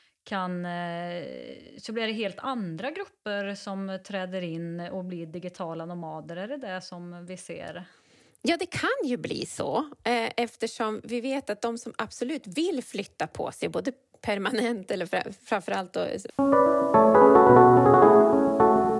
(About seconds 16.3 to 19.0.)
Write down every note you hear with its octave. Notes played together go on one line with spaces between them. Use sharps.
C#4
B4 D5
E4
A3 A4 C#5
G#4 B4
C#4
F#4 A4
B2 B4
F#4 A4
C#4 A4
G#4
F#4
A3 E4 G#4
C#4
A3 F#4 A4